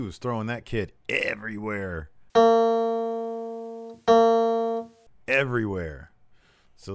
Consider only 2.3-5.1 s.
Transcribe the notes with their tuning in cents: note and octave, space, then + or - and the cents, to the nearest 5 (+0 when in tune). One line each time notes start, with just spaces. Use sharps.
A#3 -35
A#3 -35